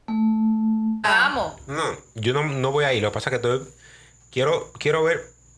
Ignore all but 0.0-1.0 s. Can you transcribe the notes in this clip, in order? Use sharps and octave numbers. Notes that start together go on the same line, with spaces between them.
A3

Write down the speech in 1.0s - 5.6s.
allá vamos. No, yo no, no voy ahí. Lo que pasa es que estoy- quiero, quiero ver,